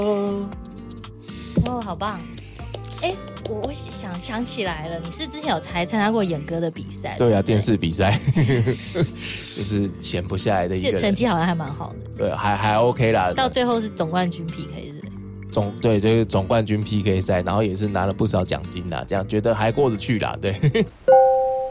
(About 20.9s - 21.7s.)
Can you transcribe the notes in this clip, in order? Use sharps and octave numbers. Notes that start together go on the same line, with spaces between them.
C5 G5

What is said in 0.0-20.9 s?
哦，好棒！哎，我我想想起来了，你是之前有才参加过演歌的比赛？对啊，对电视比赛，就是闲不下来的一个成绩，好像还蛮好的。对，还还 OK 啦。到最后是总冠军 PK 是。总对，就是总冠军 PK 赛，然后也是拿了不少奖金啦，这样觉得还过得去啦，对，